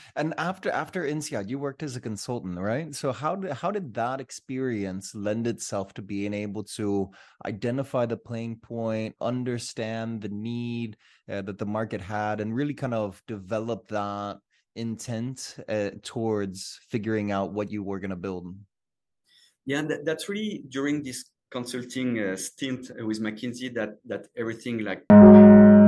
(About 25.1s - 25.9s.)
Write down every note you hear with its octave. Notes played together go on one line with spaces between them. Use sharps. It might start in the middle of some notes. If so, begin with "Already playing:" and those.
Already playing: G#2
F#3